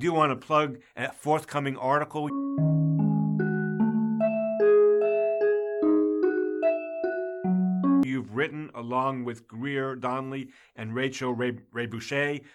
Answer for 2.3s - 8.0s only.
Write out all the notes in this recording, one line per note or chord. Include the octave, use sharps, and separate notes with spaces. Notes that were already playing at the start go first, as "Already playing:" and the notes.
Already playing: C#4
D#3
G#3
F#4
A3
E5
G#4
E5
G#4
D#4
F#4
E5
F#4
F#3
C#4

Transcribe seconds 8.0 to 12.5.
you've written along with Greer Donley and Rachel Ray, Rebouché